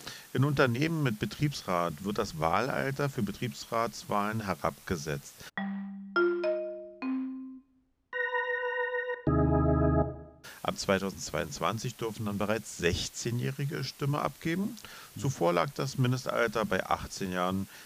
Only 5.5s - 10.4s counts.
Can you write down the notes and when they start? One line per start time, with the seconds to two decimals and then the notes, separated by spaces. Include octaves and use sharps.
5.58 G3
6.16 F4
6.44 D#5
7.02 C4
8.13 B4 A#5
9.27 D#2 C3 D#4 E4 G#4